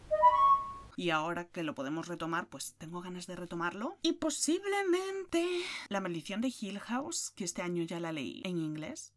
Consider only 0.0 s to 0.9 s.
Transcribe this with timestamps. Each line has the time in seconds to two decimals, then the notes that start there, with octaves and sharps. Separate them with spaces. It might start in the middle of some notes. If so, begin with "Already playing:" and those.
0.11 D#5
0.21 B5
0.32 C#6